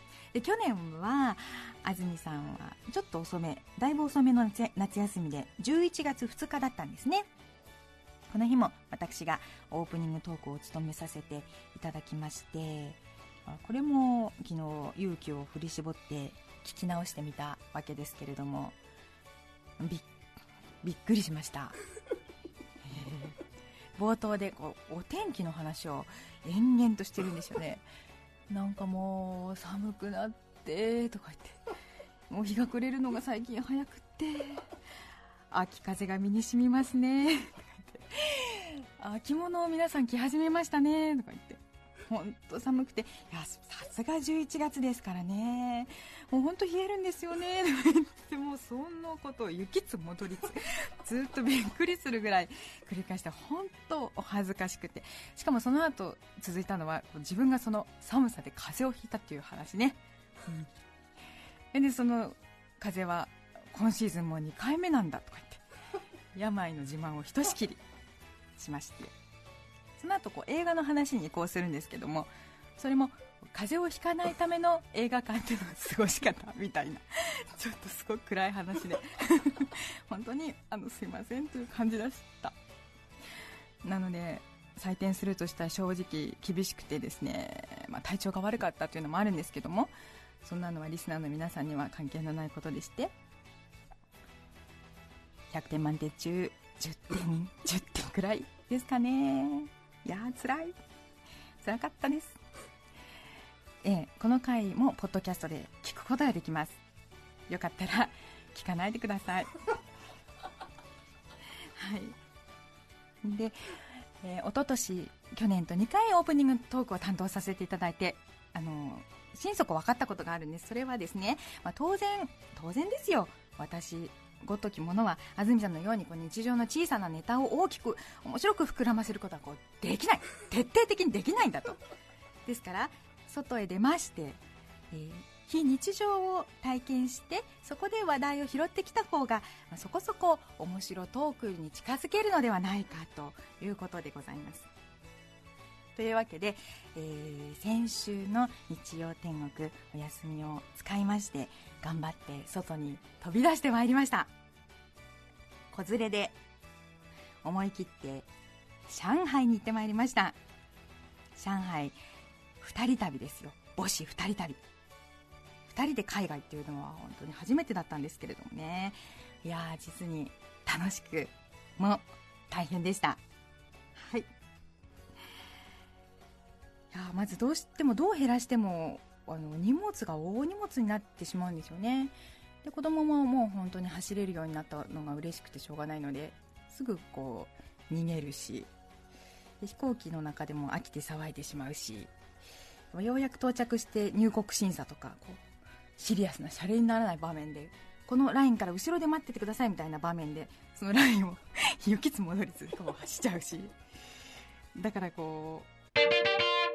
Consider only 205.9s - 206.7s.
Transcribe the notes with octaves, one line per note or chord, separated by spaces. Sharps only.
D4 A#4 D5
F4
G4
F4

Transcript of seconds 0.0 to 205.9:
で去年は 安住さんはちょっと遅めだいぶ遅めの夏休みで11月2日だったんですね。この日も私がオープニングトークを務めさせていただきましてこれも昨日勇気を振り絞って聞き直してみたわけですけれどもびっびっくりしました、冒頭でこうお天気の話を延々としてるんですよね。なんかもう寒くなってとか言ってもう日が暮れるのが最近早くって秋風が身に染みますね。とか言って秋物を皆さん着始めましたね。とか言って。本当寒くて。いやさ すが11月ですからね。もう本当冷えるんですよね。と言ってもそんなことを雪つ戻りつずっとびっくりするぐらい繰り返して本当お恥ずかしくて。しかもその後続いたのは自分がその寒さで風邪をひいたっていう話ね、うん、でその風邪は 今シーズンも2回目なんだとか 言って病の自慢をひとしきりしまして。その後こう映画の話に移行するんですけどもそれも風邪をひかないための映画館での過ごし方みたいなちょっとすごく暗い話で本当にあのすいませんという感じでした。なので採点するとしたら正直厳しくてですね、まあ、体調が悪かったというのもあるんですけどもそんなのはリスナーの皆さんには関係のないことでして 100点満点中10点10点くらいですかね。いやー辛い。辛かったです。ええこの回もポッドキャストで聞くことができます。よかったら聞かないでください。はい。で、えー、一昨年去年と2回オープニングトークを担当させていただいて あの心底分かったことがあるんです。それはですね、まあ、当然当然ですよ。私ごときものは安住さんのようにこう日常の小さなネタを大きく面白く膨らませることはこうできない。徹底的にできないんだと。ですから外へ出まして、えー、非日常を体験してそこで話題を拾ってきた方が、まあ、そこそこ面白トークに近づけるのではないかということでございますというわけで、えー、先週の日曜天国お休みを使いまして頑張って外に飛び出してまいりました。子連れで思い切って上海に行ってまいりました。上海 2人旅ですよ。母子2人旅。2人で海外っていうのは本当に初めてだったんですけれどもね。いや実に楽しくも大変でした。やまずどうしてもどう減らしてもあの荷物が大荷物になってしまうんですよね。で子供ももう本当に走れるようになったのが嬉しくてしょうがないのですぐこう逃げるし飛行機の中でも飽きて騒いでしまうしようやく到着して入国審査とかこうシリアスなシャレにならない場面でこのラインから後ろで待っててくださいみたいな場面でそのラインを雪つ戻りつこう走っちゃうし。だからこう